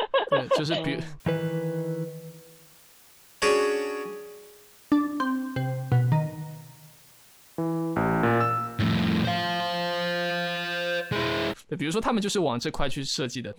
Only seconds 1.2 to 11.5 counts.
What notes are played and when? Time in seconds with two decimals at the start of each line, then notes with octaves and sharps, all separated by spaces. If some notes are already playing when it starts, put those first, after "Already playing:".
1.26 D#3 E3 B4
3.42 C#4 D4 F#4 G#4 C#5
4.92 D4
5.20 C4
5.56 C3
5.92 B2
6.12 D#3
7.58 E3
7.96 A1
8.23 A#2
8.40 E6
8.79 F2 A2
9.24 C5 F5
11.12 G#3 E4